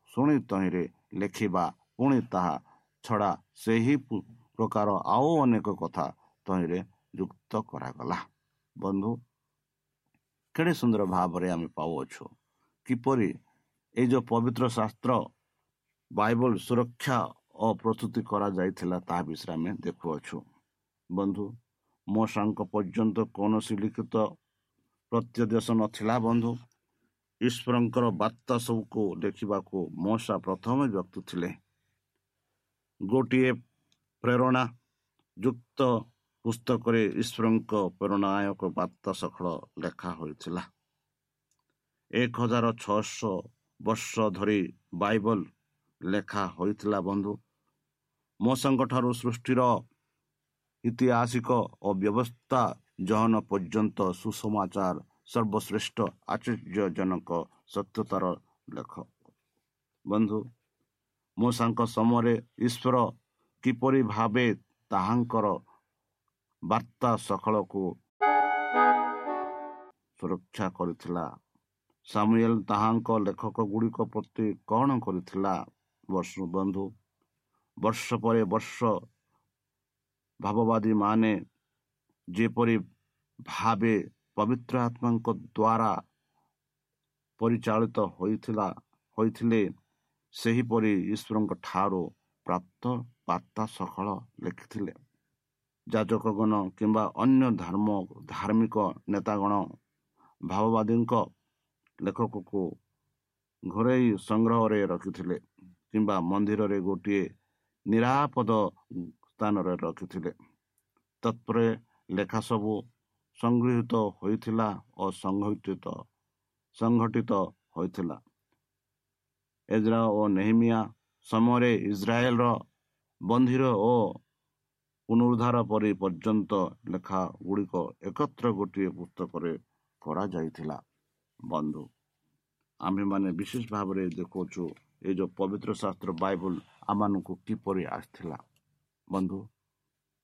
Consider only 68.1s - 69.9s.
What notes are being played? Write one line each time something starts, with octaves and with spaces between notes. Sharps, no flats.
D4 G#4 F#5
B3 D#4 G#4
D4 F#4